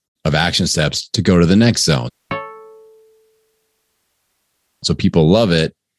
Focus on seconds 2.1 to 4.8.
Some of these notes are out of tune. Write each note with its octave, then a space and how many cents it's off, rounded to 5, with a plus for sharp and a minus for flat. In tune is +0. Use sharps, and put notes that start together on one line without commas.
A4 +0 C#5 +0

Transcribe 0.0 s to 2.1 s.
of action steps to go to the next zone.